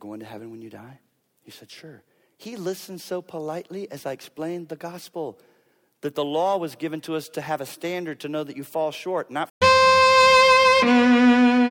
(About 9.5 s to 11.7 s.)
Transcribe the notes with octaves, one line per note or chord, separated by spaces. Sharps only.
C5
B3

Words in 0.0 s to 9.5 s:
going to heaven when you die? He said, Sure. He listened so politely as I explained the gospel that the law was given to us to have a standard to know that you fall short, not